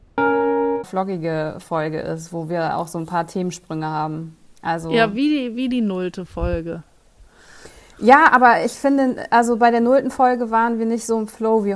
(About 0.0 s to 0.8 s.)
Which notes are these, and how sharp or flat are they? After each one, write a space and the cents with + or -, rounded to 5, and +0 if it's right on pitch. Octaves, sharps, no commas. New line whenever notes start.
C#4 +15 A#4 +5 G#5 +0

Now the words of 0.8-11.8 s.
flockige Folge ist, wo wir auch so ein paar Themensprünge haben. Also, ja, wie die, wie die nullte Folge. Ja, aber ich finde, also bei der nullten Folge waren wir nicht so im Flow wie